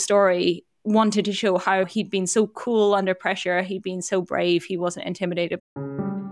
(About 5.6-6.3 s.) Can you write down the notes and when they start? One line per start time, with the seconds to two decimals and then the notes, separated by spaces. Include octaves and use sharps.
5.76 C#3
5.98 G3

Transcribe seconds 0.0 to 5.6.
story wanted to show how he'd been so cool under pressure, he'd been so brave, he wasn't intimidated